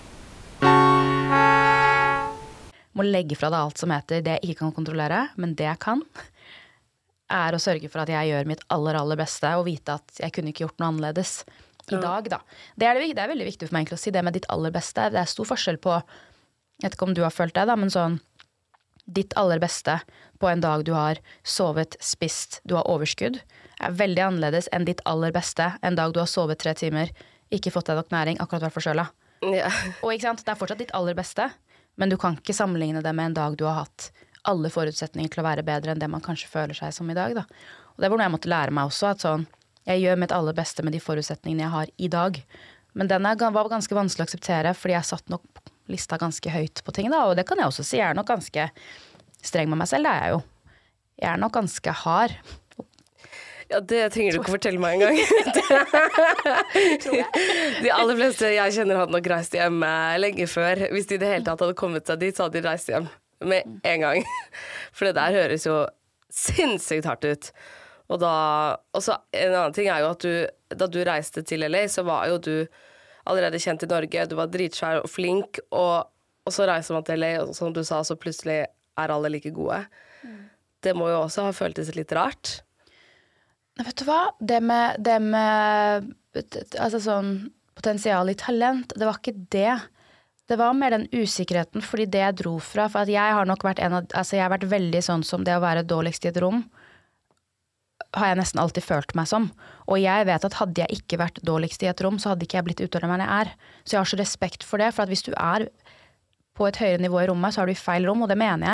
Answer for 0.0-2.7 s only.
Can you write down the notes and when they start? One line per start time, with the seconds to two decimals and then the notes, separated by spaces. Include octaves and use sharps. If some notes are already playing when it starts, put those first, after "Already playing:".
0.62 C#3 F#4 A5 C#6
1.32 C#4 A4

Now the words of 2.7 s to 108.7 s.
Må legge fra deg alt som heter det jeg ikke kan kontrollere, men det jeg kan, er å sørge for at jeg gjør mitt aller, aller beste, og vite at jeg kunne ikke gjort noe annerledes. i dag, da. Det er, det, det er veldig viktig for meg egentlig å si det med ditt aller beste. Det er stor forskjell på Jeg vet ikke om du har følt det, da, men sånn Ditt aller beste på en dag du har sovet, spist, du har overskudd, er veldig annerledes enn ditt aller beste en dag du har sovet tre timer, ikke fått deg nok næring, akkurat vært forkjøla. Ja. Og ikke sant, det er fortsatt ditt aller beste, men du kan ikke sammenligne det med en dag du har hatt alle forutsetninger til å være bedre enn det man kanskje føler seg som i dag. Da. Og det var noe jeg måtte lære meg også, at sånn Jeg gjør mitt aller beste med de forutsetningene jeg har i dag. Men den er, var ganske vanskelig å akseptere, fordi jeg satt nok lista ganske høyt på ting, da. Og det kan jeg også si, jeg er nok ganske streng med meg selv, det er jeg jo. Jeg er nok ganske hard. Ja, det trenger du ikke å fortelle meg engang. de aller fleste jeg kjenner hadde nok reist hjem eh, lenge før. Hvis de i det hele tatt hadde kommet seg dit, så hadde de reist hjem med en gang. For det der høres jo sinnssykt hardt ut. Og da Og så en annen ting er jo at du Da du reiste til LA, så var jo du allerede kjent i Norge, du var dritsvær og flink, og, og så reiser man til LA, og som du sa, så plutselig er alle like gode. Det må jo også ha føltes litt rart. Vet du hva? Det med, det med Altså sånn potensial i talent, det var ikke det. Det var mer den usikkerheten, fordi det jeg dro fra For jeg har nok vært en av Altså, jeg har vært veldig sånn som det å være dårligst i et rom. Har jeg nesten alltid følt meg som. Og jeg vet at hadde jeg ikke vært dårligst i et rom, så hadde ikke jeg blitt utøveren jeg er. Så jeg har så respekt for det. For at hvis du er på et høyere nivå i rommet, så er du i feil rom, og det mener